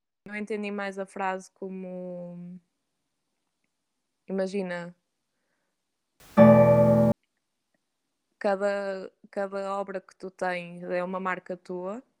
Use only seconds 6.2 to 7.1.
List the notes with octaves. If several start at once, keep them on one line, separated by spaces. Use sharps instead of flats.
E2 B2 A3 D5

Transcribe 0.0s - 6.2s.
não entendi mais a frase como imagina